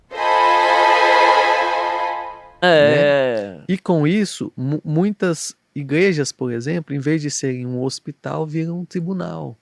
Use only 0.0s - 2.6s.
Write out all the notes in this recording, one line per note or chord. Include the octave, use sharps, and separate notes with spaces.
F4 A4 C5 D#5 G#5 B5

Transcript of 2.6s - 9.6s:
É. E com isso, mu- muitas igrejas, por exemplo, em vez de serem um hospital, viram um tribunal.